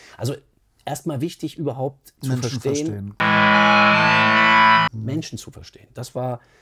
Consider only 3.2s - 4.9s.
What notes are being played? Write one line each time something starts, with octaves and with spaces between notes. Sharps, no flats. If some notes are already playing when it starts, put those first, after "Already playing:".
Already playing: A2 E3 G#3
G#5
A2 E3 A3 A5
B5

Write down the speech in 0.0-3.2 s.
Also erstmal wichtig, überhaupt zu Menschen verstehen, verstehen.